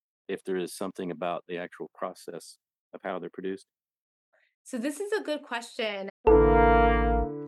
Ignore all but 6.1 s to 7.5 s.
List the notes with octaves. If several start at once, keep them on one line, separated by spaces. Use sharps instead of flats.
A1 D3 A#3 E4 A4 B4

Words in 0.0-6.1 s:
if there is something about the actual process of how they're produced? So, this is a good question.